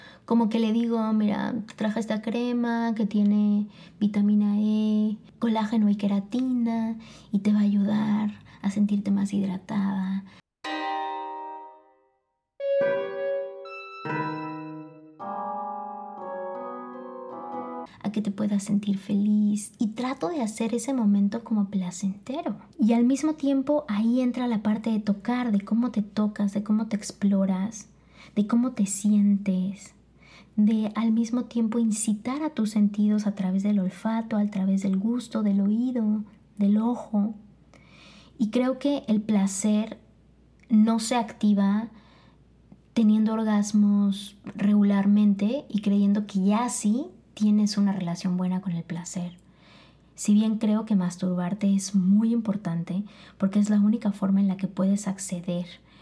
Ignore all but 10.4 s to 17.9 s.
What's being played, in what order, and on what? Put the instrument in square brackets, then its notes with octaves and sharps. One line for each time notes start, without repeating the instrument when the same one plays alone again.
[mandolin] D#4 G4 C5 D5
[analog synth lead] C#5
[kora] G4 B4
[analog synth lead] E6
[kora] D#3 B4
[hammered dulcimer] G3 G#3 A#3
F#3 C#5
B3
C5
E3 B3 F#5
E3 B3 B4